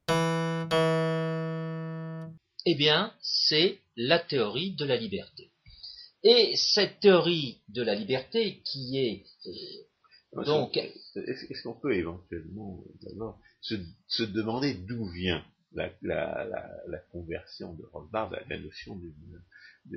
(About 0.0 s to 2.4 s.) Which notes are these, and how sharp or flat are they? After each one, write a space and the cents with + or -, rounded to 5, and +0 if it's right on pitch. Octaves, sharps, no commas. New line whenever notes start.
E3 -5
E3 -35